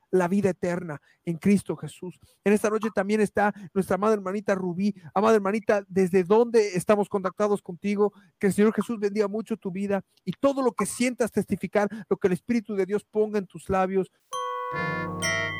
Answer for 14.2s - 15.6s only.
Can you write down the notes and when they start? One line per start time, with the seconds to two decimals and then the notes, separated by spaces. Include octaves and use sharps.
14.33 B4 C#6
14.73 G1 D#3 F3 F4
15.22 A#4 E5 B6 C7 G7